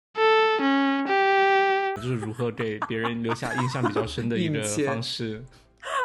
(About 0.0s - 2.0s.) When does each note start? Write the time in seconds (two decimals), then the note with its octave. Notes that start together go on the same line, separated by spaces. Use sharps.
0.17 A4
0.61 C#4
1.07 G4